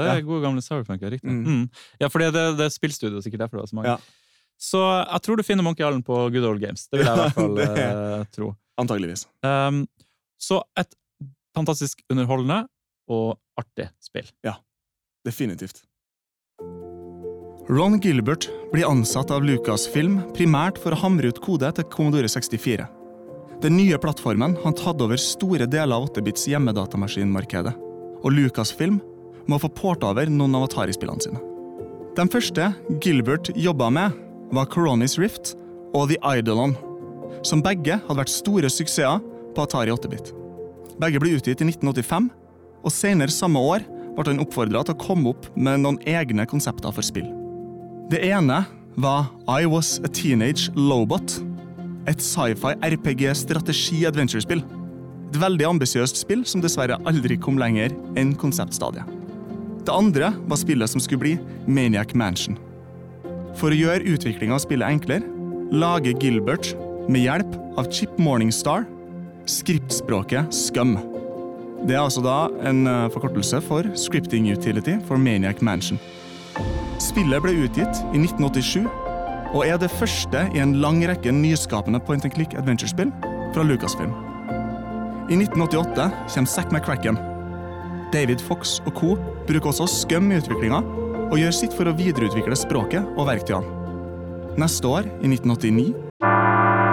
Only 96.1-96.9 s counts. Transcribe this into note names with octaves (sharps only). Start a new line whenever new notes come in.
A2 G3 D4 F4